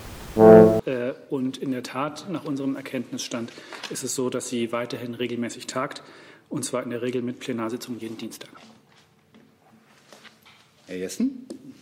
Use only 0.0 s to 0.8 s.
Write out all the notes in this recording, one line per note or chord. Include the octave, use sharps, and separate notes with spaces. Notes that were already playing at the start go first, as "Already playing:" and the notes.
A2 F3 A3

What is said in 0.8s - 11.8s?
Äh, und in der Tat, nach unserem Erkenntnisstand, ist es so, dass sie weiterhin regelmäßig tagt. Und zwar in der Regel mit Plenarsitzung jeden Dienstag. Herr Jessen?